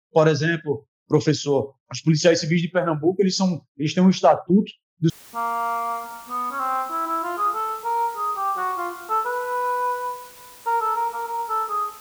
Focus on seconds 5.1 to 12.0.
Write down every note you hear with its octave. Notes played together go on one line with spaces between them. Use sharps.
A#3
B3
C#4
C4
E4
E4
F4
G#4
A4
A#4
G#4
G4
F#4
F4
A4
B4
A#4
A4
A#4
A#4
A#4
A4
G#4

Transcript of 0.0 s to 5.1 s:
Por exemplo, professor, os policiais civis de Pernambuco eles são, eles têm um estatuto do